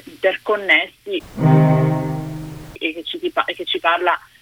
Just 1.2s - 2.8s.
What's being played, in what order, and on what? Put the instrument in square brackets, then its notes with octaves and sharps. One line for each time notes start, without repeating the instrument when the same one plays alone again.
[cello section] C3 D#3